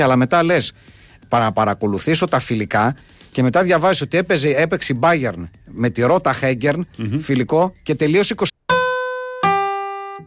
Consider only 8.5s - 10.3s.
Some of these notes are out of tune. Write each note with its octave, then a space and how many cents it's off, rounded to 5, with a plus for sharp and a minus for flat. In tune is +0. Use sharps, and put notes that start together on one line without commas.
B4 +40
G4 +15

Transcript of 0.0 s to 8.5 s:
Αλλά μετά λες, να παρακολουθήσω τα φιλικά και μετά διαβάζεις ότι έπαιζε, έπαιξε η Bayern με τη Ρόταχ Έγκερν, φιλικό, και τελείωσε